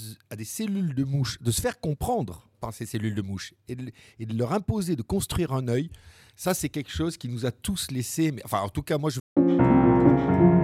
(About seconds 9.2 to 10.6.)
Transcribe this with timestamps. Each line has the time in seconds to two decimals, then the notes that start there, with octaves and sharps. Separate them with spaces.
9.37 F3 C#4
9.59 C2
9.70 C4
9.82 A#2
10.05 C#3 C#4
10.28 F#2
10.40 F3